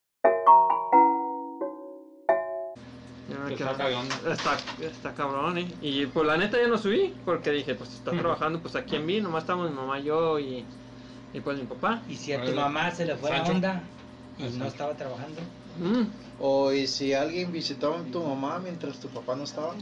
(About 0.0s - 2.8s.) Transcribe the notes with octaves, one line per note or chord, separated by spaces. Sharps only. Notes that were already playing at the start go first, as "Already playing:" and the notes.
F#4 A#4 C#5 E5 G#5
A#5 C#6
G#5 B5
C#4 E4 B4 F#5 A#5
D#4 F#4 C#5
F#4 C#5 E5 G#5